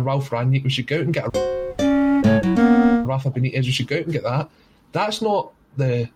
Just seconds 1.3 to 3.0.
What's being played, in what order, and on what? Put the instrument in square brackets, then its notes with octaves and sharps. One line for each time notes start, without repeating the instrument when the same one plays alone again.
[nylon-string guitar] F#4 C5
[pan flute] C#4 [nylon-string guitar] D5
[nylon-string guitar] A2 C#3 A3 [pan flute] C#5
[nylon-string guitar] F#3 [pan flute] E4
[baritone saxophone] A#3 [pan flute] B3 [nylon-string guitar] C#4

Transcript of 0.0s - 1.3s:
Ralf Rangnick, we should go out and get a